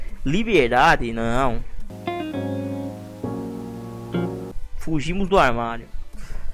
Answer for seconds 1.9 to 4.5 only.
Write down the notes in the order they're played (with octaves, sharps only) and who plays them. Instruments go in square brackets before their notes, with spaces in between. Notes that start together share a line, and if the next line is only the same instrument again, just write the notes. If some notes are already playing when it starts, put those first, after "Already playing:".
Already playing: [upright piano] G#2 F#3 C4
[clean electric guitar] F4
D#4
[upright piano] G#2 F#3 C4 [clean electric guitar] C#4
[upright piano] A#1 A#2 F#3 A#3 C#4
[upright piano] A#1 A#2 F#3 A#3 C#4 [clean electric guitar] F3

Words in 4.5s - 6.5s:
Fugimos do armário.